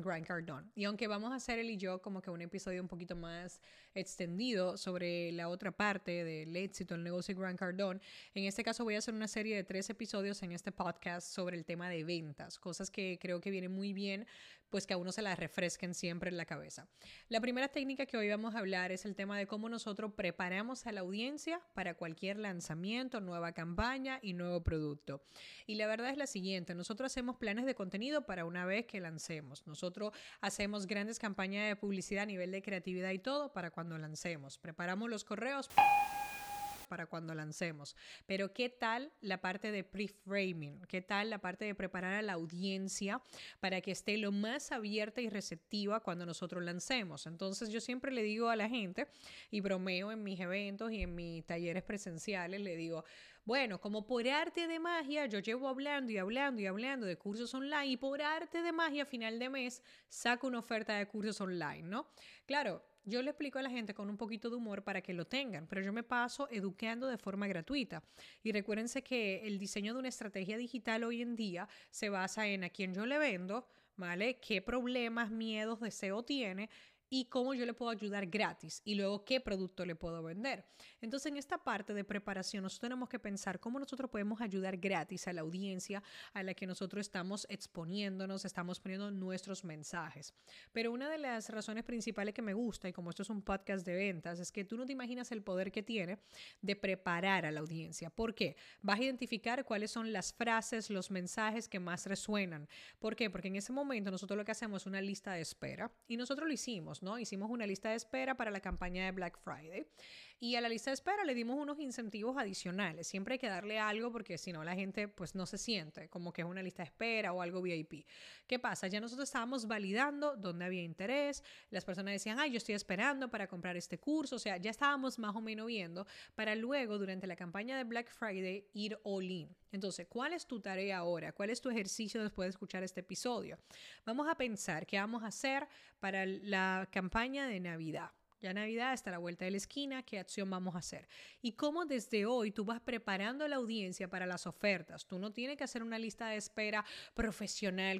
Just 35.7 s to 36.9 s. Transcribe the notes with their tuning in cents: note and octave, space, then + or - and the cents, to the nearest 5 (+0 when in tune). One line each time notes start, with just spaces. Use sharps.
G#5 -30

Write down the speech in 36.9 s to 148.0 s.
para cuando lancemos. Pero ¿qué tal la parte de pre-framing? ¿Qué tal la parte de preparar a la audiencia para que esté lo más abierta y receptiva cuando nosotros lancemos? Entonces yo siempre le digo a la gente y bromeo en mis eventos y en mis talleres presenciales, le digo, bueno, como por arte de magia, yo llevo hablando y hablando y hablando de cursos online y por arte de magia, a final de mes, saco una oferta de cursos online, ¿no? Claro, yo le explico a la gente con un poquito de humor para que lo tengan, pero yo me paso educando de forma gratuita. Y recuérdense que el diseño de una estrategia digital hoy en día se basa en a quién yo le vendo, ¿vale? ¿Qué problemas, miedos, deseo tiene? Y cómo yo le puedo ayudar gratis y luego qué producto le puedo vender. Entonces, en esta parte de preparación, nosotros tenemos que pensar cómo nosotros podemos ayudar gratis a la audiencia a la que nosotros estamos exponiéndonos, estamos poniendo nuestros mensajes. Pero una de las razones principales que me gusta, y como esto es un podcast de ventas, es que tú no te imaginas el poder que tiene de preparar a la audiencia. ¿Por qué? Vas a identificar cuáles son las frases, los mensajes que más resuenan. ¿Por qué? Porque en ese momento nosotros lo que hacemos es una lista de espera y nosotros lo hicimos. ¿No? Hicimos una lista de espera para la campaña de Black Friday y a la lista de espera le dimos unos incentivos adicionales. Siempre hay que darle algo porque si no la gente pues no se siente como que es una lista de espera o algo VIP. ¿Qué pasa? Ya nosotros estábamos validando dónde había interés, las personas decían, ay, yo estoy esperando para comprar este curso, o sea, ya estábamos más o menos viendo para luego durante la campaña de Black Friday ir all in. Entonces, ¿cuál es tu tarea ahora? ¿Cuál es tu ejercicio después de escuchar este episodio? Vamos a pensar qué vamos a hacer para la campaña de Navidad. Ya Navidad está a la vuelta de la esquina, ¿qué acción vamos a hacer? Y cómo desde hoy tú vas preparando a la audiencia para las ofertas. Tú no tienes que hacer una lista de espera profesional